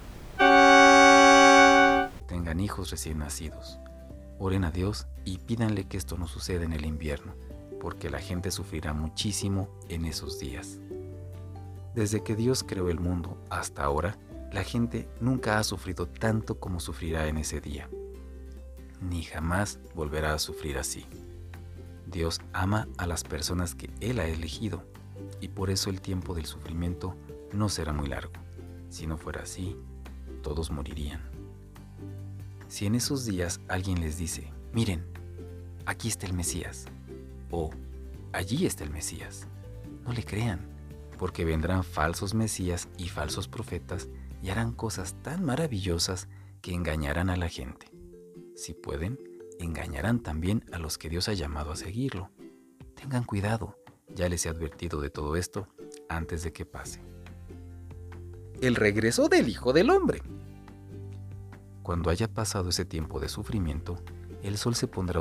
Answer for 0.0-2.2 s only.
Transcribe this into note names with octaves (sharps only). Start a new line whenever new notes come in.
C#4 G4 F#5